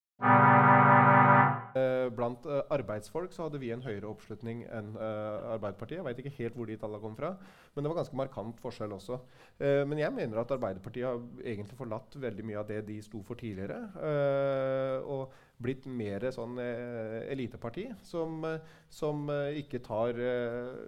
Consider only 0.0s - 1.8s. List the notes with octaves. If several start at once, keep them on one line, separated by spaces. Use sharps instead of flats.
A#2 C#3 G3 B3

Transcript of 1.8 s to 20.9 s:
blant arbeidsfolk så hadde vi en høyere oppslutning enn Arbeiderpartiet. Jeg veit ikke helt hvor de tallene kom fra, men det var ganske markant forskjell også. men jeg mener at Arbeiderpartiet har egentlig forlatt veldig mye av det de sto for tidligere. og blitt mer sånn eh, eliteparti som, eh, som eh, ikke tar